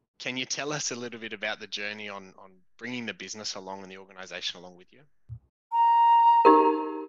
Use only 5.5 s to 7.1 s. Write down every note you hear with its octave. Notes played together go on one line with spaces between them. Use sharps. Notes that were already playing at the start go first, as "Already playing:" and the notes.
A#5
D#4 G4 A#4